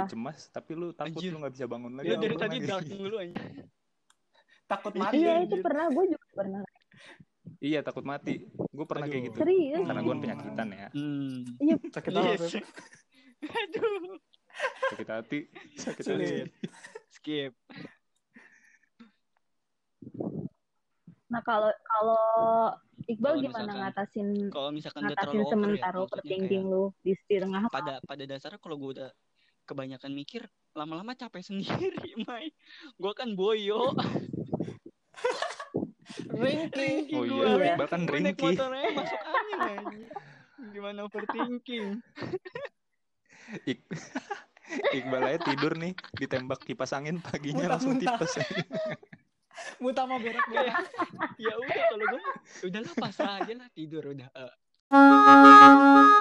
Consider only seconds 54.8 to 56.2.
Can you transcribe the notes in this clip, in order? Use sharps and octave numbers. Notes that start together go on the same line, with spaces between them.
C#4
G#4
C#4
G#4
C#4
C#4
G#4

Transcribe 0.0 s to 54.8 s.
lu cemas tapi lu takut Anjir. lu nggak bisa bangun lagi Lu Ya, dari tadi lagi. dark dulu aja. Takut mati. iya anjir. itu pernah gue juga pernah iya takut mati gue pernah kayak Aduh. gitu serius karena gue penyakitan ya Hmm. iya Sakit? Yes. Beb? Aduh. sakit hati sakit hati. Skip. nah kalau kalau Iqbal Kalau gimana misalkan- ngatasin Kalau misalkan udah ngatasin ya, sementara maksudnya overthinking kayak lu di tengah pada pada dasarnya kalau gue udah kebanyakan mikir lama-lama capek sendiri, Mai. Gue kan boyo. Ringki oh iya Iya. Iqbal kan Gua naik ringki motornya masuk angin aja. Gimana overthinking? Ik- Iqbal aja tidur nih ditembak kipas angin paginya langsung Muntah-muntah. tipes. Muntah mau berak-berak. ya udah kalau gue udahlah pasrah aja lah tidur udah Eh,